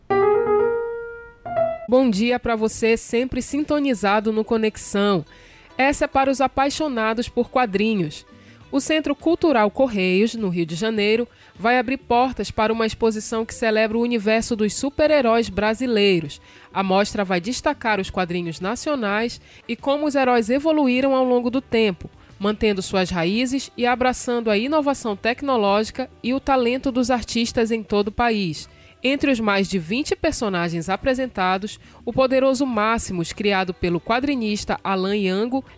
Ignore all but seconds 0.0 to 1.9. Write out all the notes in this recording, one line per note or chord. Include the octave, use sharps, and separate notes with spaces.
G4
G#4
A#4
G#4
A#4
F5
E5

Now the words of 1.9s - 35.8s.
Bom dia para você, sempre sintonizado no Conexão. Essa é para os apaixonados por quadrinhos. O Centro Cultural Correios, no Rio de Janeiro, vai abrir portas para uma exposição que celebra o universo dos super-heróis brasileiros. A mostra vai destacar os quadrinhos nacionais e como os heróis evoluíram ao longo do tempo, mantendo suas raízes e abraçando a inovação tecnológica e o talento dos artistas em todo o país. Entre os mais de 20 personagens apresentados, o poderoso Máximos, criado pelo quadrinista Alan Yango,